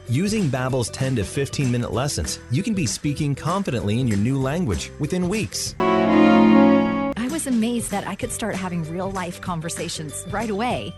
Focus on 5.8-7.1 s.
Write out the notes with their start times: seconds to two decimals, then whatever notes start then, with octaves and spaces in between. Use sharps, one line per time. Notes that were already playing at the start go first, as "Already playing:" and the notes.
Already playing: A2 F3 A3 C#4 E4 F#4
6.09 D#4 F4
6.50 C#4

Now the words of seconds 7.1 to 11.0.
I was amazed that I could start having real life conversations right away.